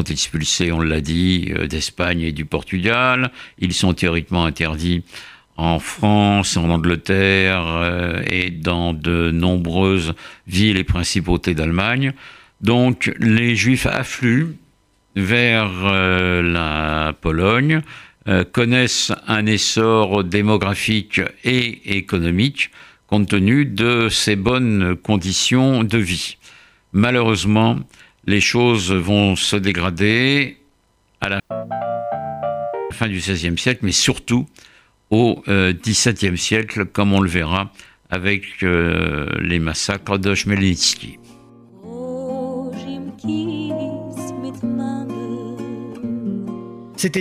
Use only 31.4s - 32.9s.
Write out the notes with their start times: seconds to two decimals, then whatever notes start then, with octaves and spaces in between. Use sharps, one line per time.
31.50 A2 F3 A#3 C#5 E5
31.71 E5 G5
31.81 D5 F5
32.12 F2 D3 A3 E5 G5
32.43 D5 F5
32.73 G4 A#4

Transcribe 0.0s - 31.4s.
expulsés, on l'a dit, euh, d'Espagne et du Portugal. Ils sont théoriquement interdits en France, en Angleterre et dans de nombreuses villes et principautés d'Allemagne. Donc les Juifs affluent vers la Pologne euh, connaissent un essor démographique et économique compte tenu de ces bonnes conditions de vie. malheureusement, les choses vont se dégrader à la